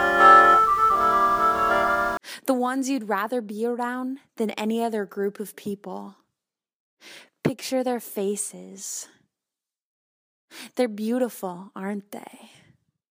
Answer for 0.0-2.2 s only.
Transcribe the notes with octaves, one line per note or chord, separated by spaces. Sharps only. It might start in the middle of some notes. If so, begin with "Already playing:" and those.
Already playing: G3 C#4 F4
A4
A4
G4
A4
G3 A#3 E4 G4
A4
G4
A4
A4 C#5
D5 F5
D5 F5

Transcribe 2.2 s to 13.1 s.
the ones you'd rather be around than any other group of people. Picture their faces. They're beautiful, aren't they?